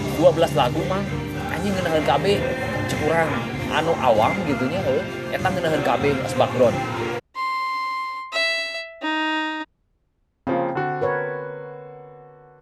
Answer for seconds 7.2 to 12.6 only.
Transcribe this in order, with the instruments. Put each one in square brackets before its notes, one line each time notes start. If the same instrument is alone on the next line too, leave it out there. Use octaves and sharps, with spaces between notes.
[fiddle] C6
E5
D#4
[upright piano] C#3 F3 A#3 [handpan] C4
[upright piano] D3 F#4
[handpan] A#4 B4 C#5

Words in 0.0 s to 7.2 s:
12 lagu mah anjing ngeunaheun KB cekurang anu awam gitunya heuh eta ngeunaheun KB asbak ground